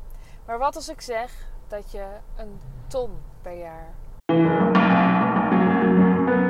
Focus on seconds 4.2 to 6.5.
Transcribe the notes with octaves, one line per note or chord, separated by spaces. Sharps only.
E3
F#1
B1
B1
B2
B2
B1
B1
F#3
F#2
F#3
F#2
F#2
B3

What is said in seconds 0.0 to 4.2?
Maar wat als ik zeg dat je een ton per jaar